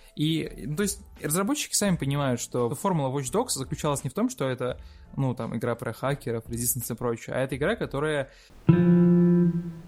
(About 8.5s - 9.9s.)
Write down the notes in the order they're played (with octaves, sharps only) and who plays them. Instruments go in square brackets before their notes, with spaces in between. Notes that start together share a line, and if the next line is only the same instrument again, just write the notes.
[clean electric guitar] E3 F3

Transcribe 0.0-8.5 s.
и, ну, то есть, разработчики сами понимают, что формула Watch Dogs заключалась не в том, что это, ну, там, игра про хакеров, резистенс и прочее, а это игра, которая